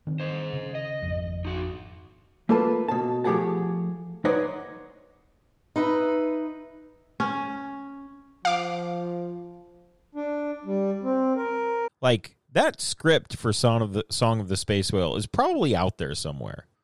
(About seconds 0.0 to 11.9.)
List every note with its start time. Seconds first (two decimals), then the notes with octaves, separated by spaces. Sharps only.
0.07 D#3 C4
0.20 C5 D#5
0.53 C#3
0.75 D#5
1.02 G#1 F2
1.45 D#4 F#4
2.49 A3 A#3 F4 A4 B4 A5
2.88 B2 A5
3.24 F3 A3 G4 G#4 F#5 A5
4.25 D#4 B4 C#5 D5 F#5 C6
5.76 D#4 B4 E5
7.20 C#4
8.45 F3 F5 D6
10.15 D4
10.65 G3
11.03 C4
11.36 A#4